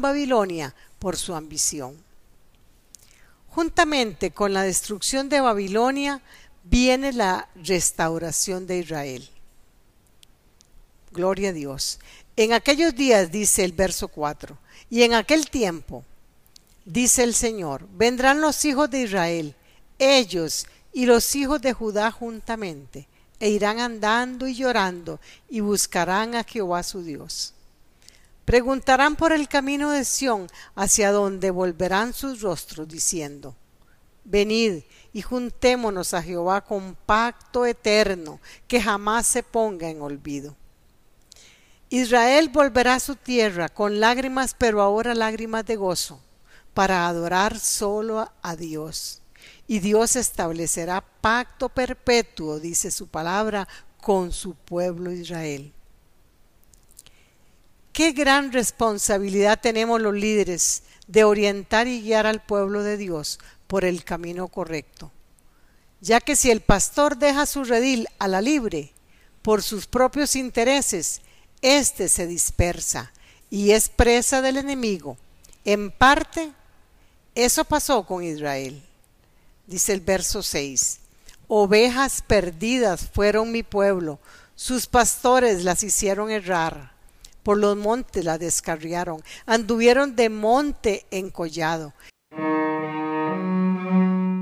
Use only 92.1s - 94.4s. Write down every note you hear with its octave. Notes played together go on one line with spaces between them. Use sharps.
D#3
D#3
F#3
F#3